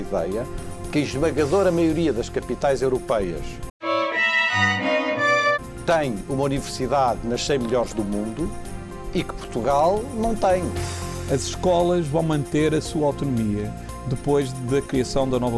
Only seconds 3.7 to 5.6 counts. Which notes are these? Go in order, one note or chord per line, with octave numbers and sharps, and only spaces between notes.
E4 C#5 D5
E5 A#5 B5
G2 F#5 A#5 B5 D#6 F#6
C4 C#4 D#4 B4 D#5 F5
B2 D5 D6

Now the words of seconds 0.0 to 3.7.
ideia que a esmagadora maioria das capitais europeias